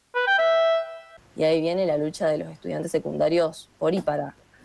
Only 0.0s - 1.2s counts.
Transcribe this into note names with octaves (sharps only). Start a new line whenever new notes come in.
B4
G5
E5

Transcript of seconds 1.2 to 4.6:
ahí viene la lucha de los estudiantes secundarios por y para